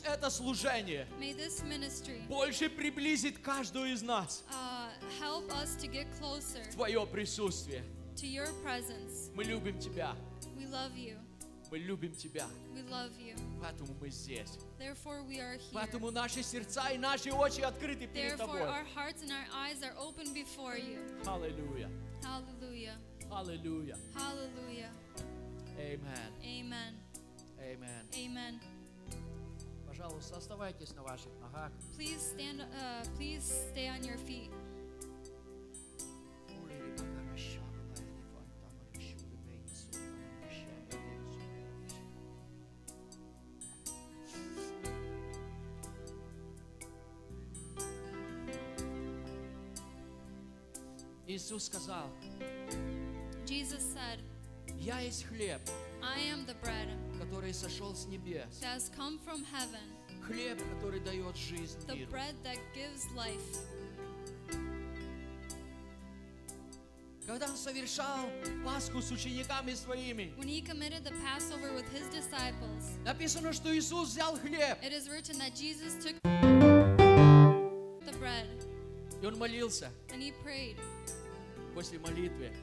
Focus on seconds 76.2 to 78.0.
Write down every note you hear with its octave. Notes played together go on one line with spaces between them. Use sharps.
F3
G2 C4
G2 D4
G2
G2 G4
D3